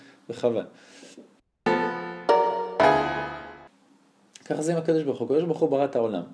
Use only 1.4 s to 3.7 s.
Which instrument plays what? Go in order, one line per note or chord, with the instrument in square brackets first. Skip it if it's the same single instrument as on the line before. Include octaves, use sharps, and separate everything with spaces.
[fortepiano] F3 B3 A4
[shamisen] F#3 A#4 D5
[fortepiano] D2 G#4 [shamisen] F3 B3 E4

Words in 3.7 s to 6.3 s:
ככה זה עם הקדוש ברוך הוא, הקדוש ברוך הוא ברא את העולם.